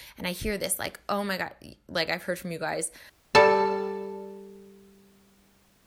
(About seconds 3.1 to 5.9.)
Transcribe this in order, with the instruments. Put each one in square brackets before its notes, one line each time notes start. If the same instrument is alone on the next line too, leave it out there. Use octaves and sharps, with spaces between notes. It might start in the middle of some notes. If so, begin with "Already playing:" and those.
[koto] G3 A4 A5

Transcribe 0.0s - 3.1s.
And I hear this like, oh my God, like I've heard from you guys,